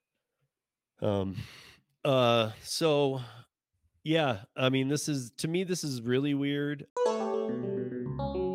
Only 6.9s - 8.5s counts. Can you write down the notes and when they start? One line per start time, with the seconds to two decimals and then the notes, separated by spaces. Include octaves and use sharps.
6.97 B4
7.05 A3 A4 C#5
7.20 G4
7.34 A3
7.49 B2
7.63 G3
7.77 B2
7.92 B2
8.06 C#2
8.19 C#4
8.35 F#3